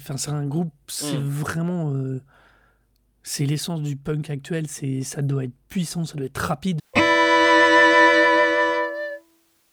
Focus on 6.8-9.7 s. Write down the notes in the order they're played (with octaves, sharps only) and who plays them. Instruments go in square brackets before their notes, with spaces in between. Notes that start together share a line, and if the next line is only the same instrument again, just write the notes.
[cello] E4 [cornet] B4 [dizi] D5